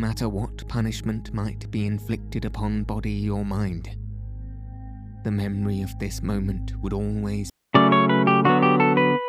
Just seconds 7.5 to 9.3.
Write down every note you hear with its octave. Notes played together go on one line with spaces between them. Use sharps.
C#3 F#3 A3 C#4 D5
C#5
B4
G4
D3 F#3 B3 F#4
G4
A4
B4